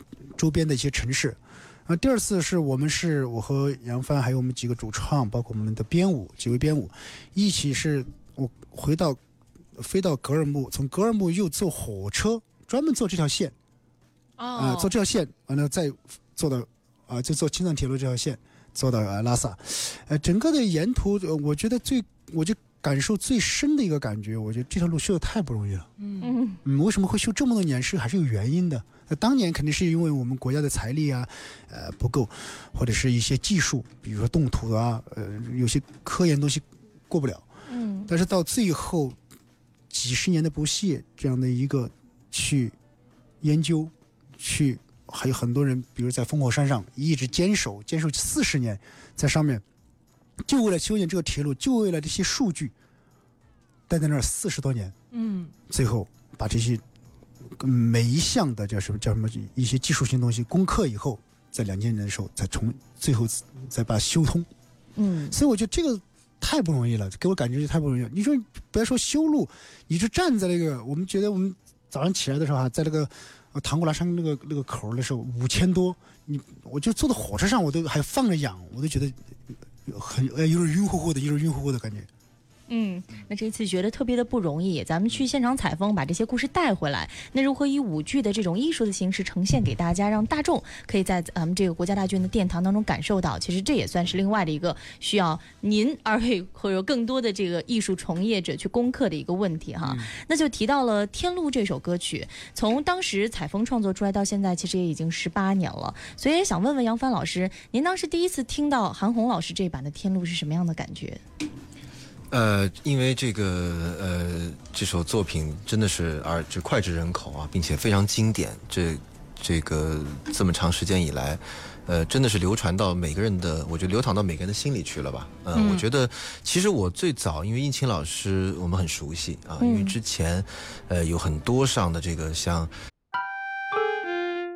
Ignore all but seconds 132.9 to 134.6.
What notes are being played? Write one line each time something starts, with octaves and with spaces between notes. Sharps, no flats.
G5 B5 F6
G#4 A4 D6
F4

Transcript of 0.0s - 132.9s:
周边的一些城市，啊，第二次是我们是我和杨帆还有我们几个主创，包括我们的编舞几位编舞，一起是我回到。飞到格尔木，从格尔木又坐火车，专门坐这条线，啊，坐这条线，完了再坐到啊，就坐青藏铁路这条线，坐到拉萨，呃，整个的沿途，我觉得最，我就感受最深的一个感觉，我觉得这条路修的太不容易了。嗯嗯，为什么会修这么多年？是还是有原因的。那当年肯定是因为我们国家的财力啊，呃不够，或者是一些技术，比如说动土啊，呃有些科研东西过不了。嗯但是到最后几十年的不懈，这样的一个去研究，去还有很多人，比如在烽火山上一直坚守，坚守四十年，在上面，就为了修建这个铁路，就为了这些数据，待在那儿四十多年，嗯最后把这些嗯每一项的叫什么叫什么一些技术性东西攻克以后，在两千年的时候才重最后再把它修通。嗯所以我觉得这个太不容易了，给我感觉就太不容易了。你说不要说修路，你就站在那个，我们觉得我们早上起来的时候啊，在那个唐古拉山那个那个口的时候，五千多，你我就坐在火车上，我都还放着氧，我都觉得很呃有点晕乎乎的，有点晕乎乎的感觉。嗯，那这次觉得特别的不容易，咱们去现场采风，把这些故事带回来。那如何以舞剧的这种艺术的形式呈现给大家，让大众可以在咱们这个国家大剧院的殿堂当中感受到？其实这也算是另外的一个需要您二位或者更多的这个艺术从业者去攻克的一个问题哈。那就提到了《天路》这首歌曲，从当时采风创作出来到现在，其实也已经十八年了。所以也想问问杨帆老师，您当时第一次听到韩红老师这版的《天路》是什么样的感觉？呃，因为这个呃这首作品真的是而就脍炙人口啊，并且非常经典。这这个这么长时间以来，呃，真的是流传到每个人的，我觉得流淌到每个人的心里去了吧。呃、嗯我觉得其实我最早因为应勤老师我们很熟悉啊，因为之前呃有很多上的这个像